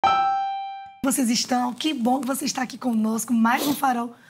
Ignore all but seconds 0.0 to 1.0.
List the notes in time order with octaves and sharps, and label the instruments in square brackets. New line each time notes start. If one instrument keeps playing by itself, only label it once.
[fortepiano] G5 E6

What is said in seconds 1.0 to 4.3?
vocês estão? Que bom que você está aqui conosco, mais um Farol